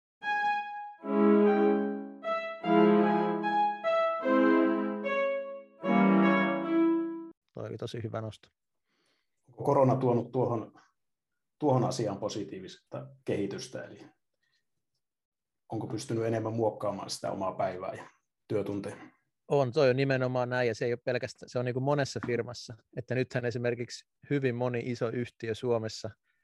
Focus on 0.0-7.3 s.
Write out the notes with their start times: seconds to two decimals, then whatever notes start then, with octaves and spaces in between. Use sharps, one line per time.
0.25 G#5
1.05 G#3 C#4 E4
1.45 G5
2.25 E5
2.64 F3 G#3 E4 F5
3.04 G#5
3.44 G#5
3.84 E5
4.24 G#3 C4 E4 C5
5.04 C#5
5.83 E3 G3 A#3 C#4 E4 C#5
6.23 C#5
6.63 E4